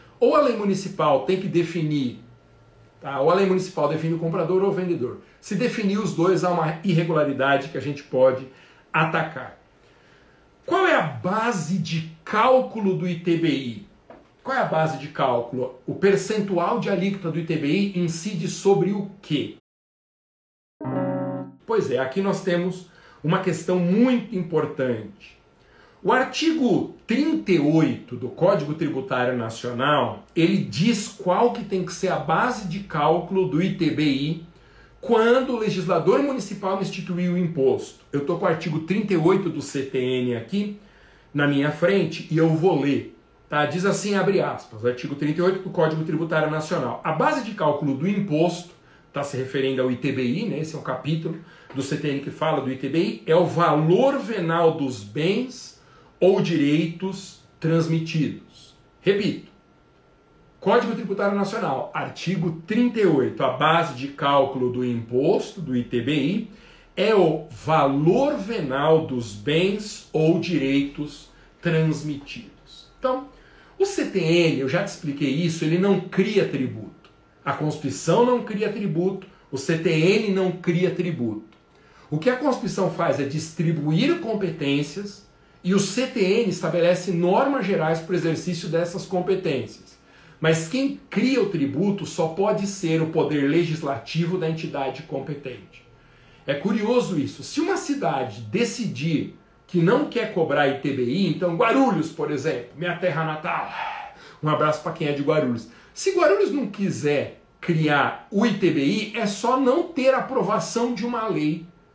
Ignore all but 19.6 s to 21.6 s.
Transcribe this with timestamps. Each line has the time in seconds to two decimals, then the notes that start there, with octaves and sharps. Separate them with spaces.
20.81 D#4
20.84 C3
20.88 C4
20.92 F#3
20.95 C#4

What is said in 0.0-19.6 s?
ou a lei municipal tem que definir, tá? ou a lei municipal define o comprador ou o vendedor. Se definir os dois, há uma irregularidade que a gente pode atacar. Base de cálculo do ITBI? Qual é a base de cálculo? O percentual de alíquota do ITBI incide sobre o quê?